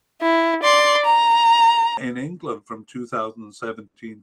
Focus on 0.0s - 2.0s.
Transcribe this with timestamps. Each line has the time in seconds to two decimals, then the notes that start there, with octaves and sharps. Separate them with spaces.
0.22 E4
0.63 D5 C6
1.05 A#5